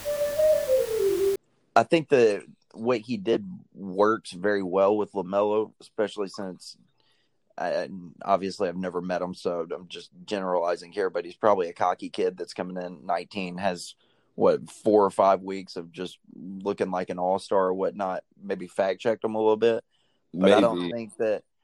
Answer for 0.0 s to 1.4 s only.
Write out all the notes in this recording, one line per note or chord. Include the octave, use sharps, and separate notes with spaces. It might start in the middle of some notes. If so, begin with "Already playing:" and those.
D5
D5
D#5
D5
C5
A#4
A4
G4
F4
G4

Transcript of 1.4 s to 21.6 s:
I think that what he did works very well with Lamelo, especially since. I, obviously, I've never met him, so I'm just generalizing here. But he's probably a cocky kid that's coming in 19, has what four or five weeks of just looking like an all star or whatnot. Maybe fact checked him a little bit, but I don't think that.